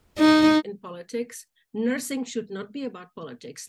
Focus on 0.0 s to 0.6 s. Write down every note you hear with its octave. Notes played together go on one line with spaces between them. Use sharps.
D#4